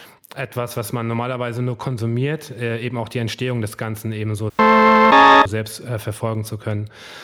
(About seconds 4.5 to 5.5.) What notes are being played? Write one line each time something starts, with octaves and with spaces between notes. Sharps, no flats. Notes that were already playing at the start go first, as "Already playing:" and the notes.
A3 C5
C#4 G#4 D#5 A5 A#5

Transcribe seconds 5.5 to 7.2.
selbst äh, verfolgen zu können